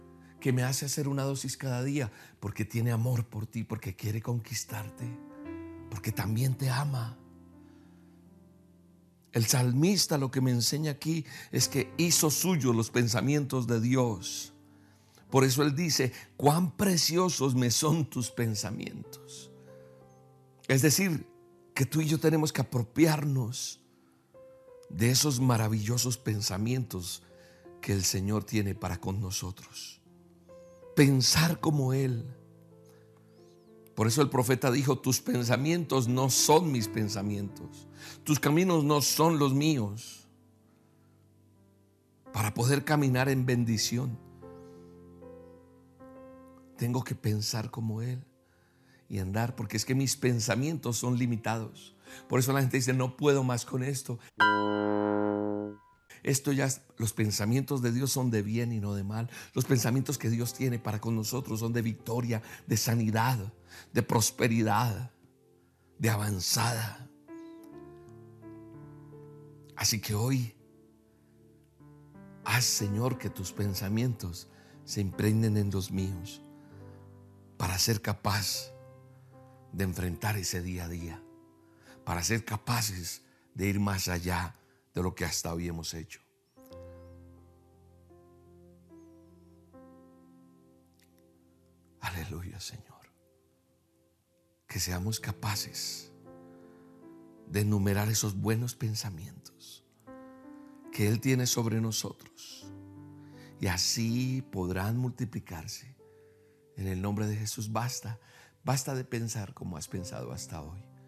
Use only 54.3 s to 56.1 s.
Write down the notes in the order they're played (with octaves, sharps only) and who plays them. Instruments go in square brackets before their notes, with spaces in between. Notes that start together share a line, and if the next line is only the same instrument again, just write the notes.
[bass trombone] G#2 [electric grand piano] B5 F6 G6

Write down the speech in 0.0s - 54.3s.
que me hace hacer una dosis cada día, porque tiene amor por ti, porque quiere conquistarte, porque también te ama. El salmista lo que me enseña aquí es que hizo suyo los pensamientos de Dios. Por eso él dice, cuán preciosos me son tus pensamientos. Es decir, que tú y yo tenemos que apropiarnos de esos maravillosos pensamientos que el Señor tiene para con nosotros. Pensar como Él. Por eso el profeta dijo, tus pensamientos no son mis pensamientos, tus caminos no son los míos. Para poder caminar en bendición, tengo que pensar como Él y andar, porque es que mis pensamientos son limitados. Por eso la gente dice, no puedo más con esto.